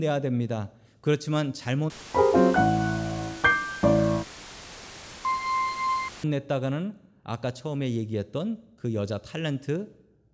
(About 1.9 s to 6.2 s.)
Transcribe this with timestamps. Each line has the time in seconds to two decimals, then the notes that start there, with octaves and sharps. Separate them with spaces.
2.14 G4 G#4 A#4 C5 B5
2.33 F#3 C4 F4 G#4
2.54 A1 F#5 F#6
3.44 D6 G6 C7
3.83 A1 D5
5.25 C6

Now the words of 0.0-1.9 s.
내야 됩니다. 그렇지만 잘못